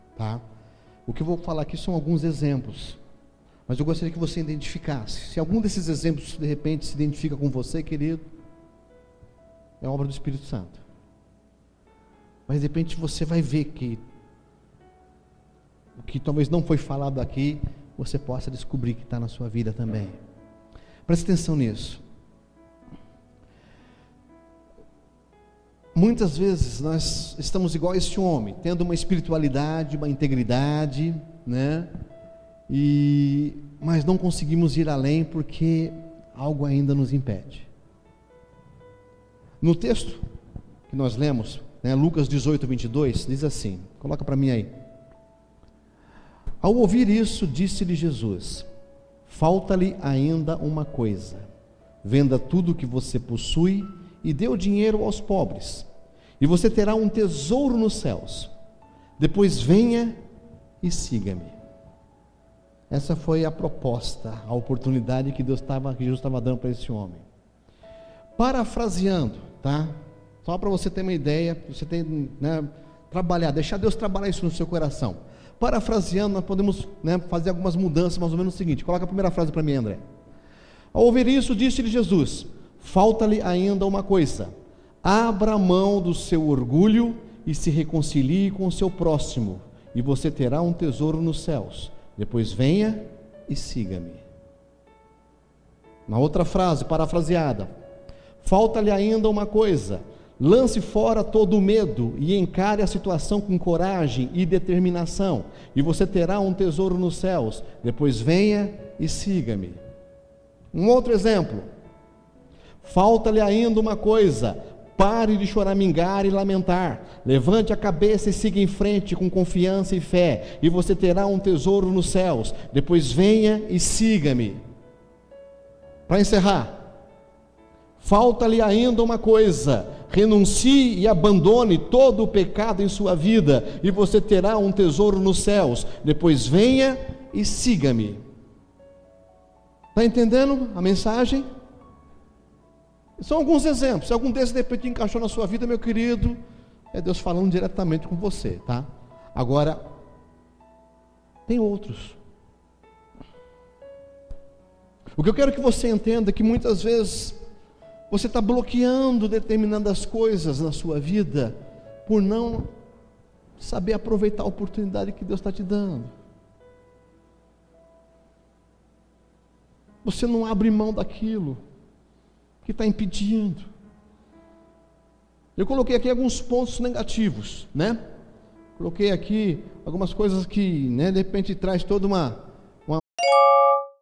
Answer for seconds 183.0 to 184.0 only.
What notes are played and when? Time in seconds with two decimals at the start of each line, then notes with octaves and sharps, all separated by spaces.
183.19 F5
183.23 C#5
183.28 G#5
183.32 D6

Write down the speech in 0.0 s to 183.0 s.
tá? O que eu vou falar aqui são alguns exemplos, mas eu gostaria que você identificasse. Se algum desses exemplos de repente se identifica com você, querido, é obra do Espírito Santo. Mas de repente você vai ver que o que talvez não foi falado aqui você possa descobrir que está na sua vida também. Preste atenção nisso. Muitas vezes nós estamos igual a este homem, tendo uma espiritualidade, uma integridade, né? E mas não conseguimos ir além porque algo ainda nos impede. No texto que nós lemos, né, Lucas 18, 22, diz assim: coloca para mim aí. Ao ouvir isso, disse-lhe Jesus: Falta-lhe ainda uma coisa. Venda tudo o que você possui e dê o dinheiro aos pobres, e você terá um tesouro nos céus. Depois venha e siga-me. Essa foi a proposta, a oportunidade que Deus estava, que Jesus estava dando para esse homem. Parafraseando, tá? Só para você ter uma ideia, você tem, né, trabalhar, deixar Deus trabalhar isso no seu coração. Parafraseando, nós podemos né, fazer algumas mudanças, mais ou menos o seguinte: coloca a primeira frase para mim, André. Ao ouvir isso, disse-lhe Jesus: Falta-lhe ainda uma coisa. Abra mão do seu orgulho e se reconcilie com o seu próximo, e você terá um tesouro nos céus. Depois venha e siga-me. Na outra frase, parafraseada: Falta-lhe ainda uma coisa Lance fora todo o medo e encare a situação com coragem e determinação, e você terá um tesouro nos céus. Depois venha e siga-me. Um outro exemplo. Falta-lhe ainda uma coisa: pare de choramingar e lamentar. Levante a cabeça e siga em frente com confiança e fé, e você terá um tesouro nos céus. Depois venha e siga-me. Para encerrar, falta-lhe ainda uma coisa: renuncie e abandone todo o pecado em sua vida, e você terá um tesouro nos céus. Depois venha e siga-me. Está entendendo a mensagem? São alguns exemplos. Se algum desses de repente encaixou na sua vida, meu querido, é Deus falando diretamente com você, tá? Agora, tem outros. O que eu quero que você entenda é que muitas vezes você está bloqueando determinadas coisas na sua vida por não saber aproveitar a oportunidade que Deus está te dando. Você não abre mão daquilo que está impedindo. Eu coloquei aqui alguns pontos negativos, né? Coloquei aqui algumas coisas que, né, de repente traz toda uma, uma,